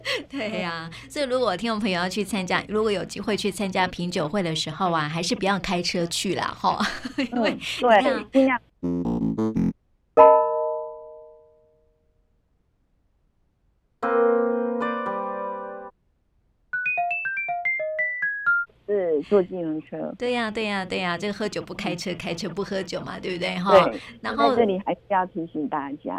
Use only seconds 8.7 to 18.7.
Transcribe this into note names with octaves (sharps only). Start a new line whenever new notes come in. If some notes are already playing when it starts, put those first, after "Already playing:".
F2
A#1
A1
A2
F1
A#4 D#5 A5 B5
A#3 C4 B4
B4 C5 D5
G3
F#6
D#7
F5
E7
G6
D7
F5
C7
D#5
B6
G#6
F6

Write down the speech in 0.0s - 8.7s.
对呀、啊，所以如果听众朋友要去参加，如果有机会去参加品酒会的时候啊，还是不要开车去了哈，因为对，